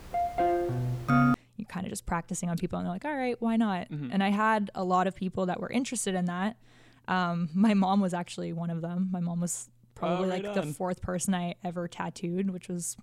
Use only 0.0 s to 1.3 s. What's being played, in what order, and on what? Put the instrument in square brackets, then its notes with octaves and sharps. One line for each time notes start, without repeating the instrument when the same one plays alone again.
[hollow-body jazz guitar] F5
F4 C5 F5
B2
[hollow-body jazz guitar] C#3 [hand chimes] B3 D#6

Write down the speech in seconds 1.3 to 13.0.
You're kind of just practicing on people and they're like, all right, why not? And I had a lot of people that were interested in that. Um, my mom was actually one of them. My mom was probably Oh, right like the fourth person I ever tattooed, which was